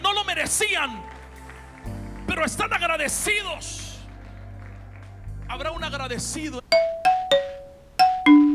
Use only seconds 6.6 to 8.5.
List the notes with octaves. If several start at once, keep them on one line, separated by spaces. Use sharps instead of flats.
E5
F#5
C#5
F#5
D4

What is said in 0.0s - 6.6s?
no lo merecían, pero están agradecidos. Habrá un agradecido